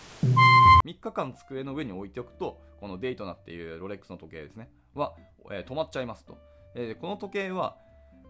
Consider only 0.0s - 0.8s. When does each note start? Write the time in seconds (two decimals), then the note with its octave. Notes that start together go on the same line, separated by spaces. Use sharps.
0.23 B2
0.37 C6
0.65 E2 C6